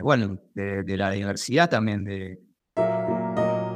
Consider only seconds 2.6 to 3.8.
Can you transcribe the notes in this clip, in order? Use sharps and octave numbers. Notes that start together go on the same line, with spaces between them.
A#2 F#3 A#3 E5
A#2 F#3 A#3
A#2 F#3 A#3 D#5